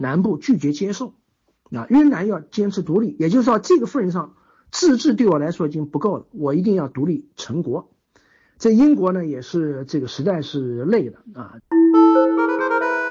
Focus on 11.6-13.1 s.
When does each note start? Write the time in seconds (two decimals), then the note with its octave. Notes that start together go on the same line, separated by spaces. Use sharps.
11.72 E4
11.94 E4 A4
12.15 C5
12.37 G#4 A#4
12.48 B4
12.59 G#4 C5
12.70 A#4
12.81 B4 E5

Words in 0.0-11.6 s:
南部拒绝接受，啊，仍然要坚持独立。也就是说，这个份上，自治对我来说已经不够了，我一定要独立成国。在英国呢，也是这个实在是累了啊！